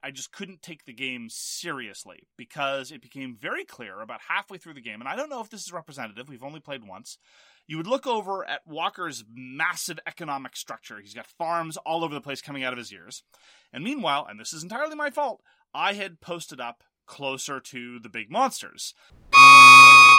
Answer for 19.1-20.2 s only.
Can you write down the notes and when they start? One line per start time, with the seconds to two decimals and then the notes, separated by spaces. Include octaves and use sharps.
19.35 C#6 D#6